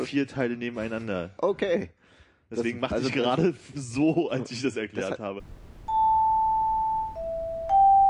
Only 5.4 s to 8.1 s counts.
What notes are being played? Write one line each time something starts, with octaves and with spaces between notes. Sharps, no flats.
A5
E5
G5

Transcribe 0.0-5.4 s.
vier Teile nebeneinander. Okay. Deswegen Das- machte also ich gerade so, als ich das Das erklärt hat, habe.